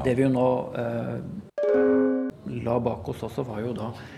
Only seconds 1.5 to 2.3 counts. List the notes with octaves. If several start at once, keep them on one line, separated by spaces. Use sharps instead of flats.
D5
G#4
C5
C4